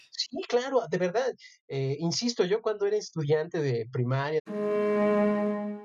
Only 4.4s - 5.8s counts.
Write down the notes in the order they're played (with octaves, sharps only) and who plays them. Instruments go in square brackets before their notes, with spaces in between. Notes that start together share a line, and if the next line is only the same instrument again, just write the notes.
[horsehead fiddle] G#3